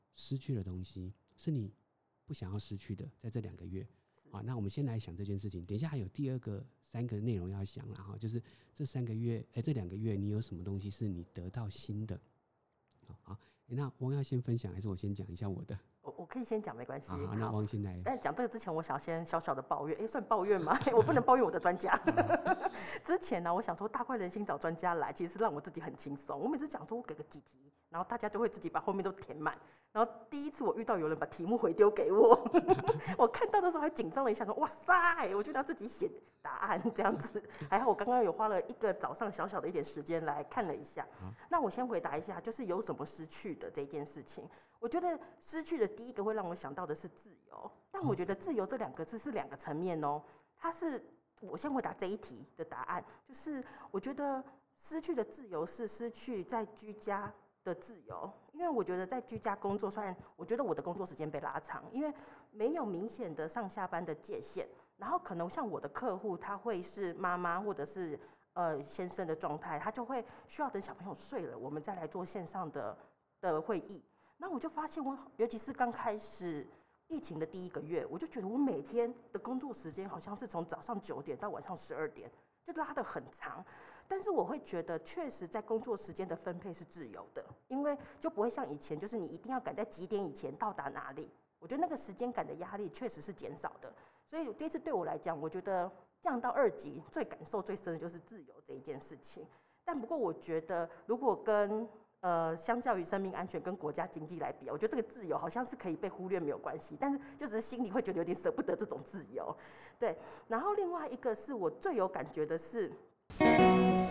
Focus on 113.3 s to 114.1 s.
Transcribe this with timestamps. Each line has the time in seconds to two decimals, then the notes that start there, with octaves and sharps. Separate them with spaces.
113.41 A#3 D#4 F#4
113.58 F#3 B3 F#4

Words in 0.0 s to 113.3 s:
失去的东西是你不想要失去的，在这两个月，好，那我们先来想这件事情，等一下还有第二个三个内容要想了哈，就是这三个月，哎，这两个月你有什么东西是你得到新的，好好，那汪要先分享还是我先讲一下我的？我我可以先讲没关系。好，那汪现在。但讲这个之前，我想先小小的抱怨，哎，算抱怨吗？我不能抱怨我的专家。之前呢，我想说大快人心找专家来，其实让我自己很轻松。我每次讲说我给个几题，然后大家都会自己把后面都填满。然后第一次我遇到有人把题目回丢给我，我看到的时候还紧张了一下，说哇塞，我就要自己写答案这样子。还好我刚刚有花了一个早上小小的一点时间来看了一下。那我先回答一下，就是有什么失去的这件事情。我觉得失去的第一个会让我想到的是自由，但我觉得自由这两个字是两个层面哦。它是我先回答这一题的答案，就是我觉得失去的自由是失去在居家。的自由，因为我觉得在居家工作，虽然我觉得我的工作时间被拉长，因为没有明显的上下班的界限，然后可能像我的客户，他会是妈妈或者是呃先生的状态，他就会需要等小朋友睡了，我们再来做线上的的会议。那我就发现，我尤其是刚开始疫情的第一个月，我就觉得我每天的工作时间好像是从早上九点到晚上十二点，就拉得很长。但是我会觉得，确实在工作时间的分配是自由的，因为就不会像以前，就是你一定要赶在几点以前到达哪里。我觉得那个时间感的压力确实是减少的。所以这次对我来讲，我觉得降到二级，最感受最深的就是自由这一件事情。但不过我觉得，如果跟呃相较于生命安全跟国家经济来比，我觉得这个自由好像是可以被忽略，没有关系。但是就只是心里会觉得有点舍不得这种自由。对，然后另外一个是我最有感觉的是。